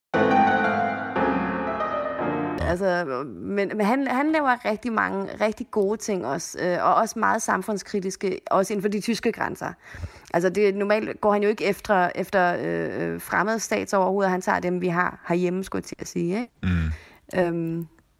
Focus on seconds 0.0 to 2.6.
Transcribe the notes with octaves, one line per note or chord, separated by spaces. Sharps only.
G#2 E3 A3 C4 F#5
G5
F#5
F5
C#2 C#3 F#3 A3 C4
E5
D#5
D5
D#5
F#2 D3 F3 A#3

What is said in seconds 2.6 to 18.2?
Ja. Altså, men men han, han laver rigtig mange rigtig gode ting også, øh, og også meget samfundskritiske, også inden for de tyske grænser. Altså det, normalt går han jo ikke efter, efter øh, fremmede statsoverhovedet, han tager dem, vi har herhjemme, skulle jeg til at sige. Ikke? Mm. Øhm,